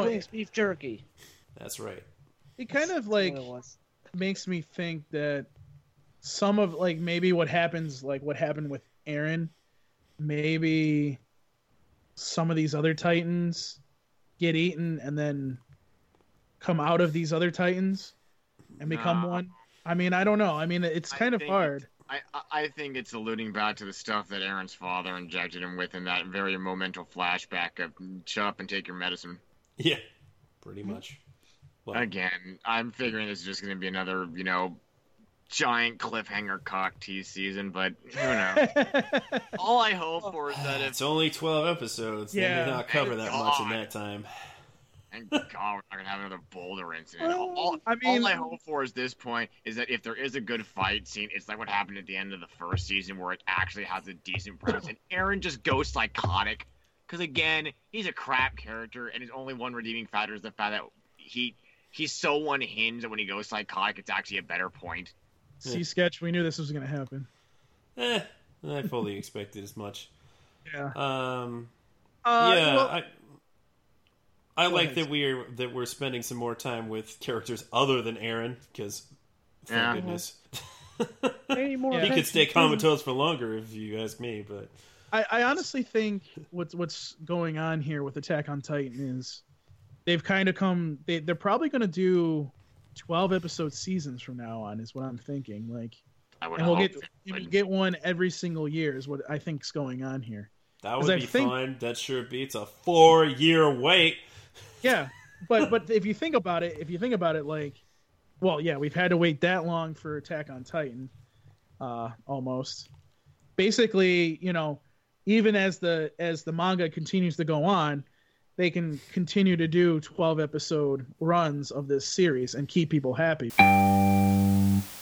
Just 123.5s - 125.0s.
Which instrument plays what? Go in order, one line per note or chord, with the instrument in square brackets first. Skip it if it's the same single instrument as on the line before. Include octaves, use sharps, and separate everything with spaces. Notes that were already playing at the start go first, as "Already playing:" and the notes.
[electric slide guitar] G2 G5